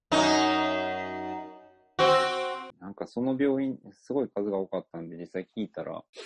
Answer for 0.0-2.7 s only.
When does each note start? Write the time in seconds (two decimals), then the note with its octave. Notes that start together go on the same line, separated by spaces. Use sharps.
0.11 F#2 D#4
1.99 C4 F#4